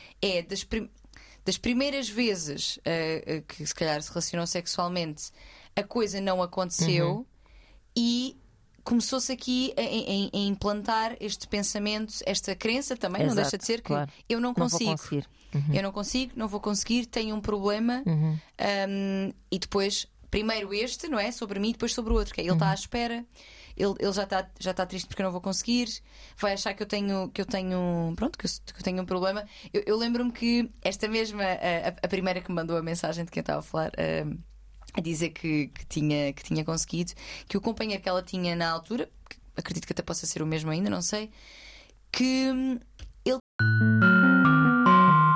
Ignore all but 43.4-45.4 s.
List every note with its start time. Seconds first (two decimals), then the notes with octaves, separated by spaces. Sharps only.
43.59 A2 F#6
43.81 A3
44.02 F#3 F6
44.23 C4
44.44 D#3 D6
44.65 B3
44.86 F#3 C6
45.08 D#3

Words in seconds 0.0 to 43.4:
é das, prim- das primeiras vezes eh, que se calhar se relacionou sexualmente, a coisa não aconteceu e. Começou-se aqui a, a- a implantar este pensamento, esta crença também, não Exato, deixa de ser que claro. eu não Não consigo. conseguir. Eu não consigo, não vou conseguir, tenho um problema. Uhum. Um, e depois, primeiro este, não é? Sobre mim, depois sobre o outro, que é ele está à espera, ele, ele já está já está triste porque eu não vou conseguir, vai achar que eu tenho, que eu tenho, pronto, que eu, que eu tenho um problema. Eu, eu lembro-me que esta mesma, a, a- a primeira que me mandou a mensagem de quem estava a falar. A dizer que, que tinha, que tinha conseguido, que o companheiro que ela tinha na altura, que acredito que até possa ser o mesmo ainda, não sei, que hum, ele